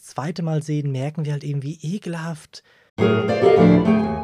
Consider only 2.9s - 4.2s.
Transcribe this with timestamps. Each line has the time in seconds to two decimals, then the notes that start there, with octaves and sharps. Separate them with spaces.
2.98 A2 F#3 G#4 A#4
3.28 C5 D5 F5
3.42 G4 A4 A#4 C#5 D#5 F5
3.56 D2 A2 F3 D4 E4 D5
3.85 A3 G#4 G5
3.99 D#2 G#5